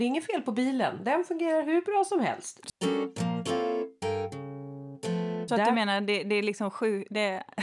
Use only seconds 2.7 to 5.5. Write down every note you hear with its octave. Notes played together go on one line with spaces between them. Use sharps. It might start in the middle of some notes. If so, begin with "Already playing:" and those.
G3 C#4 D4 F#4 A4 A#4
A#2 F3 A#3
A#3 C4 E4 F4 A4 C#5
G2 A4 A#4 G5 G#5
C#3
F3 A3 B3 A4